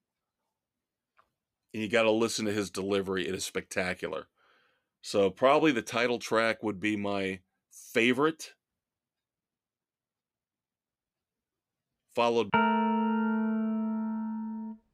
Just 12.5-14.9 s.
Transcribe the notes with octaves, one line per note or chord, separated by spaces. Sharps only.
A3 A#4